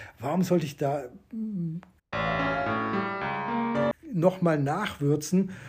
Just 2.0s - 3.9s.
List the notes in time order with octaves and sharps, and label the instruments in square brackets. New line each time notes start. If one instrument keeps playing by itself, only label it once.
[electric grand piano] A1 [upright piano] D5
[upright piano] F5
E5
[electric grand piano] C#4 [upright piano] E5
[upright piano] F5
[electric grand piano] A2 [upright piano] E5
[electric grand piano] G3
C#2
A#3
[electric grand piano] C#3 [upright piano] D5